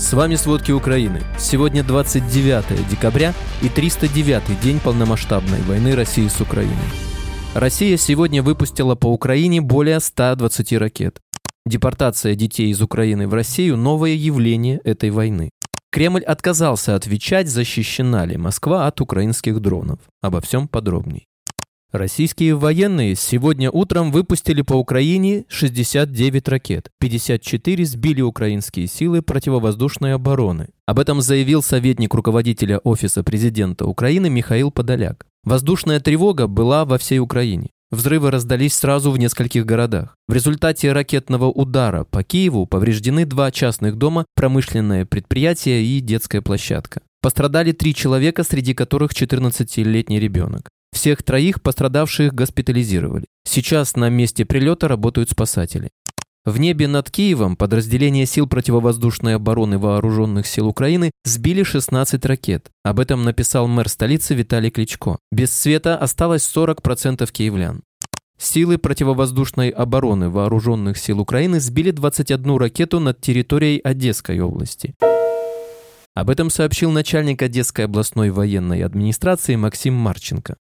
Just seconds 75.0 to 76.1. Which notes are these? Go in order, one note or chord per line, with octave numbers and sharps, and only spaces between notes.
A#4 E5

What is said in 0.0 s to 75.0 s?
С вами «Сводки Украины». Сегодня 29 декабря и 309 день полномасштабной войны России с Украиной. Россия сегодня выпустила по Украине более 120 ракет. Депортация детей из Украины в Россию– новое явление этой войны. Кремль отказался отвечать, защищена ли Москва от украинских дронов. Обо всем подробней. Российские военные сегодня утром выпустили по Украине 69 ракет. 54 сбили украинские силы противовоздушной обороны. Об этом заявил советник руководителя Офиса президента Украины Михаил Подоляк. Воздушная тревога была во всей Украине. Взрывы раздались сразу в нескольких городах. В результате ракетного удара по Киеву повреждены два частных дома, промышленное предприятие и детская площадка. Пострадали три человека, среди которых 14-летний ребенок. Всех троих пострадавших госпитализировали. Сейчас на месте прилета работают спасатели. В небе над Киевом подразделения сил противовоздушной обороны Вооруженных сил Украины сбили 16 ракет. Об этом написал мэр столицы Виталий Кличко. Без света осталось 40% киевлян. Силы противовоздушной обороны Вооруженных сил Украины сбили 21 ракету над территорией Одесской области.